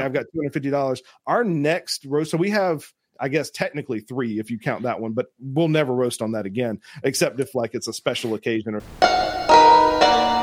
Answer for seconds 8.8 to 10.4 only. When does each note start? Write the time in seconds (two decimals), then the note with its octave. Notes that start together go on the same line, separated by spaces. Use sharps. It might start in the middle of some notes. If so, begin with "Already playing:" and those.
9.02 F5 F#5
9.49 D#4 A#4 B4
10.01 A#3 D5 F#5